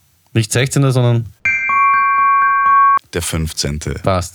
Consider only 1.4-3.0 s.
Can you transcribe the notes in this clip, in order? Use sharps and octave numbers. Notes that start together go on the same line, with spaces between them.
G6 C7 D7
C#6
G6
C#6
G6
C#6